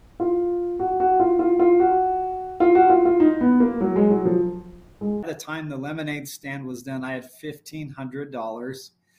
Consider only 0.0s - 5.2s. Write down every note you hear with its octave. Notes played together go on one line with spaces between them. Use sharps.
F4
F#4
F#4
F4
F4
F4
F#4
F4
F#4
F4
F4
D#4
B3
A#3
F#3
G#3
F#3
F3
G#3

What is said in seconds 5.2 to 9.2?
the time the lemonade stand was done, I had fifteen hundred dollars,